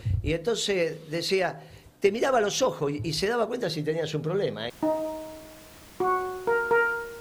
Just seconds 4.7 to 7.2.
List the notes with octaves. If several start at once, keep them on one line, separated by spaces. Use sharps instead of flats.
D#4
F#4
A#4
A#4